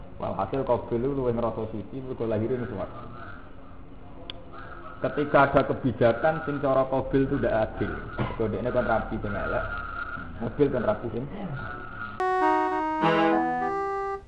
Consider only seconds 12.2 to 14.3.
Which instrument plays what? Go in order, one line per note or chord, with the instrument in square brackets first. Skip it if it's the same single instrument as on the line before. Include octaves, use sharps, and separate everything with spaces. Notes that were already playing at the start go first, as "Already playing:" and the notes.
Already playing: [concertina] F#4
D#4
D#4
[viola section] E3 [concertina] G#3
[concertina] B3
G4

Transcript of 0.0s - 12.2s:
Walhasil Qabil itu luwih ngrasa suci mergo lahir ning swarga. Ketika ada kebijakan sing cara Qabil itu tidak adil. Mergo dekne kan rapi sing elek. Habil kan rapi sing